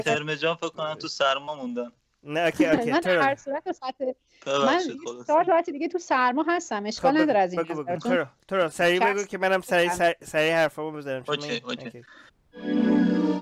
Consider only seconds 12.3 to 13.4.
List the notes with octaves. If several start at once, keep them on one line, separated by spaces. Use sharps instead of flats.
F#3 A3 B3 D4 B4 G#6
D4 D#4 A#4 D5